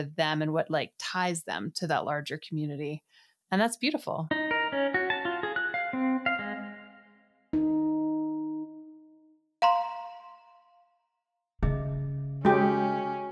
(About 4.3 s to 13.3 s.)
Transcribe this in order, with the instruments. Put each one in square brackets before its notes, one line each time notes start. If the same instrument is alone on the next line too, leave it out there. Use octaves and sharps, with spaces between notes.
[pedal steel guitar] D#4
A#4
C#4
F#4
A5
F4
G#4
F#6
F5
C4
F5
G#3
[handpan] D#4
[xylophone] F5 A#5 C6
[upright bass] C#3 [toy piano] G#4 D#5 E5
[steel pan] G#3 G4 [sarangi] C#4 [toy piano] F#4 C#5